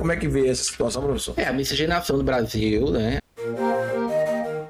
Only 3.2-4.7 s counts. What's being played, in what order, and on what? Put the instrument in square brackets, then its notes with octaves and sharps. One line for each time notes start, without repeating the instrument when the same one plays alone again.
[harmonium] A#2 [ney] A#4
[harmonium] A#3 G4 A#4 [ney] C5
[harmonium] A#2
A#3 G4 A#4
[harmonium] D#3 [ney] D#5
[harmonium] A#3 G4 [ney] D#5
[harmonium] D#3 [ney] A#4